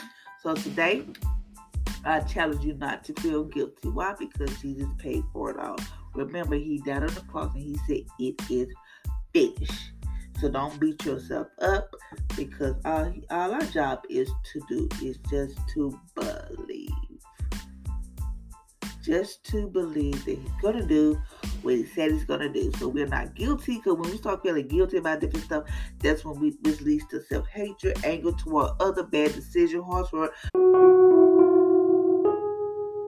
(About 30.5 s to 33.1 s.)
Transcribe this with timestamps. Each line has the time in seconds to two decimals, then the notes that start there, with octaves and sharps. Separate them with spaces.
30.55 F#4
30.74 F#4
30.83 F4
31.11 E4
31.39 F4
32.25 G#4